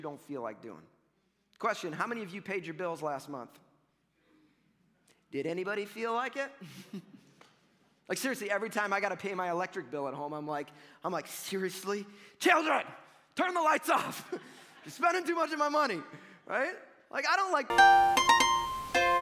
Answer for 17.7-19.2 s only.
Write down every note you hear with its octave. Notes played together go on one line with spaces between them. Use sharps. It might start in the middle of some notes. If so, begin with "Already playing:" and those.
Already playing: F4 A#4 D5
G5
C6
A#5
C6
F4 C5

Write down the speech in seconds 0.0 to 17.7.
don't feel like doing. Question How many of you paid your bills last month? Did anybody feel like it? like seriously, every time I got to pay my electric bill at home, I'm like, I'm like, seriously, children, turn the lights off. You're spending too much of my money, right? Like I don't like